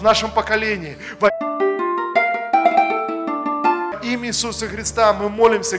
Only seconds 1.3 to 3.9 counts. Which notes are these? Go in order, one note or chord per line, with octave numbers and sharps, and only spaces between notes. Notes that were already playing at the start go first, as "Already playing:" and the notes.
Already playing: E5
D4
G4
F4
A#4
A#4 F5
A#4
E4 G5
F5
E4
G5
A4
E4
D4
D4
F4 A5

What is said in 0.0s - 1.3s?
нашем поколении, во